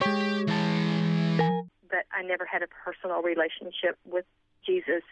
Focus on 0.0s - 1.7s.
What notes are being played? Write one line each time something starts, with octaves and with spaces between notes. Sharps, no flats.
G#3 G4 C#5
E3 A5
A#4 G#5